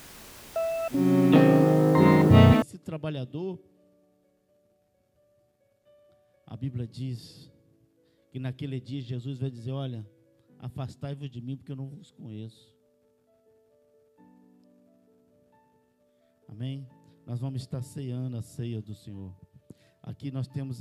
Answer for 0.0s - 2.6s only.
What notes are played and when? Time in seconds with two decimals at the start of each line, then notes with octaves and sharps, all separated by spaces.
0.56 E5
0.94 C3 F#3 C#4
1.33 D#3 C4
1.95 F#2 G#3 A#5 C6
2.30 F#2 B2 A3 B3 D#4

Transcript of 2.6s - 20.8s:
sido trabalhador? A Bíblia diz que naquele dia Jesus vai dizer: Olha, Afastai-vos de mim, porque eu não vos conheço. Amém? Nós vamos estar ceando a ceia do Senhor. Aqui nós temos